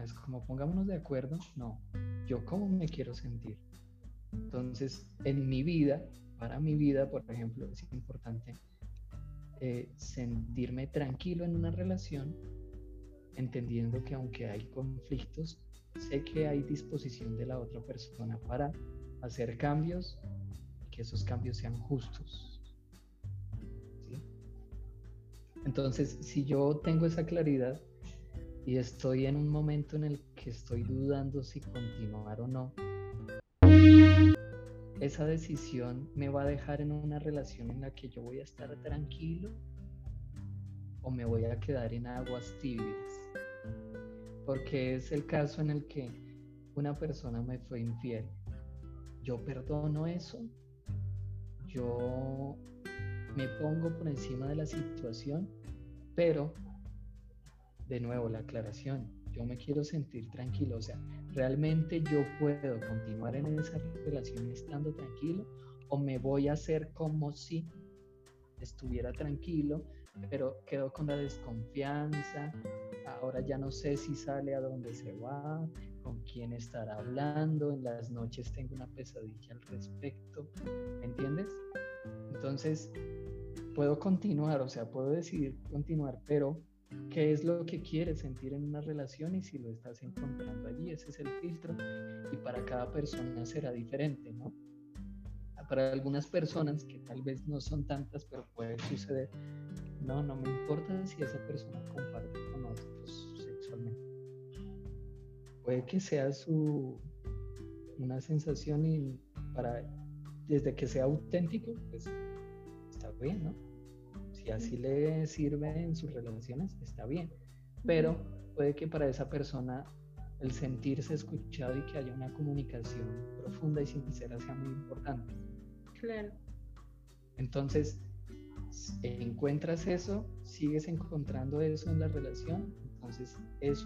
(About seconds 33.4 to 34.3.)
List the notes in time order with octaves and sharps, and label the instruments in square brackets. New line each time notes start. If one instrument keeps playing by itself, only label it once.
[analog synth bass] F#2 [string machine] D#4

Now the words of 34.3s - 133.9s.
esa decisión me va a dejar en una relación en la que yo voy a estar tranquilo o me voy a quedar en aguas tibias. Porque es el caso en el que una persona me fue infiel, yo perdono eso, yo me pongo por encima de la situación, pero de nuevo la aclaración, yo me quiero sentir tranquilo, o sea, realmente yo puedo continuar en esa relación estando tranquilo o me voy a hacer como si estuviera tranquilo, pero quedo con la desconfianza, ahora ya no sé si sale a dónde se va, con quién estará hablando, en las noches tengo una pesadilla al respecto, ¿me entiendes? Entonces, puedo continuar, o sea, puedo decidir continuar, pero ¿qué es lo que quieres sentir en una relación y si lo estás encontrando allí? Ese es el filtro y para cada persona será diferente, ¿no? Para algunas personas, que tal vez no son tantas, pero puede suceder, no, no me importa si esa persona comparte con nosotros sexualmente. Puede que sea su una sensación y para desde que sea auténtico, pues está bien, ¿no? Si así le sirve en sus relaciones, está bien. Pero puede que para esa persona el sentirse escuchado y que haya una comunicación profunda y sincera sea muy importante. Claro. Entonces, encuentras eso, sigues encontrando eso en la relación, entonces es